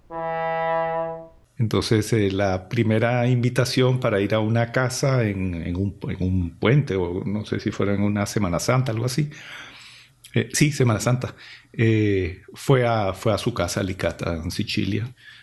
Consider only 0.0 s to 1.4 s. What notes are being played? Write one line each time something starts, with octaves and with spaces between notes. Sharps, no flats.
E3